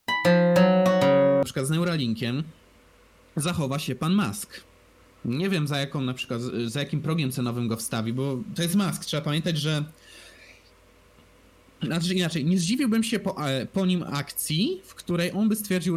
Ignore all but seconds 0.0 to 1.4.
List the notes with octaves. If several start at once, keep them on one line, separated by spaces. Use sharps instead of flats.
B5
F3
F#3
F#4
C#3